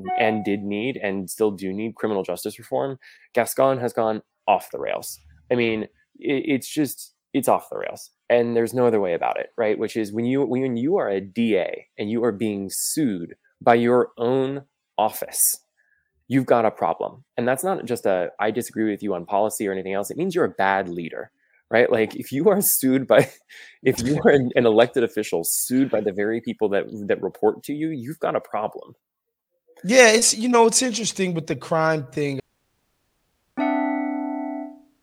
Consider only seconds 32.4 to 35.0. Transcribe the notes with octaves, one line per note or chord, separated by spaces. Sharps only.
C4 D4 E5 F#5